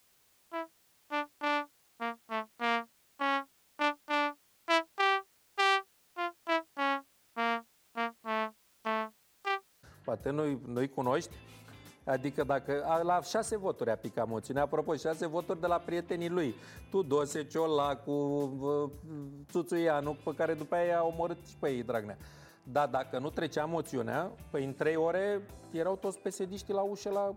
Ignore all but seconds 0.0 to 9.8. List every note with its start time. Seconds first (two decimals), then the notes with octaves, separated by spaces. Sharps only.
0.52 E4
1.11 D4
1.41 D4
2.01 A#3
2.30 A3
2.60 A#3
3.20 C#4
3.79 D4
4.09 D4
4.69 E4
4.98 G4
5.58 G4
6.17 F4
6.48 E4
6.77 C#4
7.37 A#3
7.96 A#3
8.26 A3
8.85 A3
9.45 G4